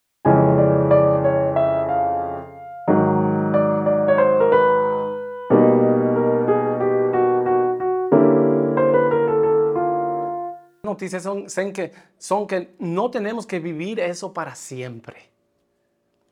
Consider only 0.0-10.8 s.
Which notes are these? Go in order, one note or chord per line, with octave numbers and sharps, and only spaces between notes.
F2 C#3 E3 G#3 C#4 G#5
D5
D5
C#5
E5
F5
G#2 D#3 F#3
D5
D5
C#5
C5
A#4
B4
B2 G3 A#3 D#4
A#4
G#4
G4
F#4
F#4
F#4
D3 G3 A#3 C#4 E4 G4
C5
B4
A#4
A4
A4
F4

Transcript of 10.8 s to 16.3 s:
noticias son, que, son que no tenemos que vivir eso para siempre.